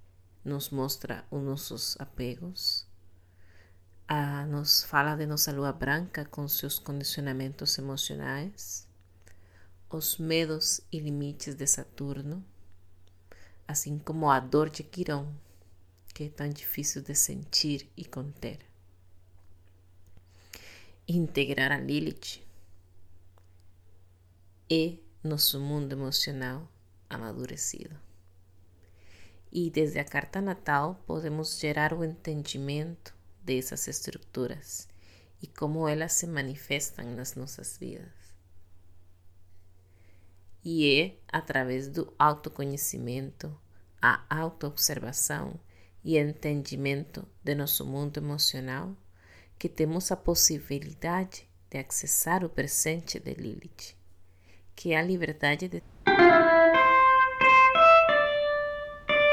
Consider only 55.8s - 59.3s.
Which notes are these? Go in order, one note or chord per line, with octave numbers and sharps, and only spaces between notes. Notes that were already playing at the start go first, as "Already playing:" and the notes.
G4
F4
E4
E4
C5
C5
E5
D5
D5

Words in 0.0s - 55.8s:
nos mostra os nossos apegos, a, nos fala de nossa lua branca com seus condicionamentos emocionais, os medos e limites de Saturno, assim como a dor de Quirón que é tão difícil de sentir e conter. Integrar a Lilith é nosso mundo emocional amadurecido. E desde a carta natal podemos gerar o entendimento dessas estruturas e como elas se manifestam nas nossas vidas. E é através do autoconhecimento, a autoobservação e entendimento de nosso mundo emocional que temos a possibilidade de acessar o presente de Lilith, que é a liberdade de